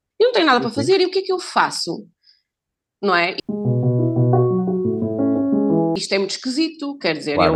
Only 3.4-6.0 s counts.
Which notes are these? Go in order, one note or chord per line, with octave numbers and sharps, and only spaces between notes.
G#3
B2
B2
E4
B2
F#4
F#3
F#4
A2
A2
C#4
C#4
G#3
E3